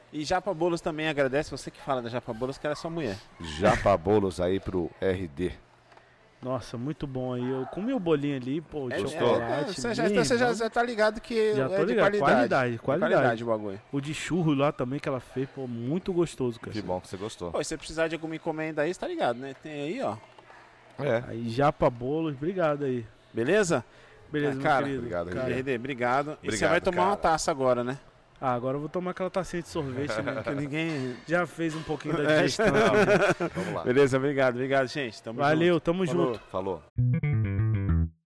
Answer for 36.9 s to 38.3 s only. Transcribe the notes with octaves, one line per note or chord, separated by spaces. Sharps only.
B2
E3
D3
A2
G2
A2
G2
E2